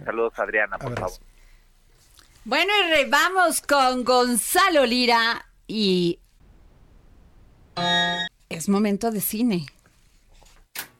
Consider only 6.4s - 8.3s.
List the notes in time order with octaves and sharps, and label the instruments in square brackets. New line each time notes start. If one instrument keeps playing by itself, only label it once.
[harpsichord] F3 [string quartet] G#6 A#6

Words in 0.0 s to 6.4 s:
Saludos, Adriana, por abrazo. favor. Bueno, y vamos con Gonzalo Lira y